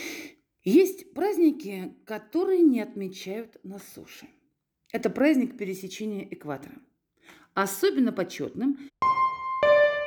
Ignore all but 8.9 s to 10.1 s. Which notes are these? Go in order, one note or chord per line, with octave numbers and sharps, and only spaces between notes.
C6
D5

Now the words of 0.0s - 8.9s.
Есть праздники, которые не отмечают на суше. Это праздник пересечения экватора. Особенно почетным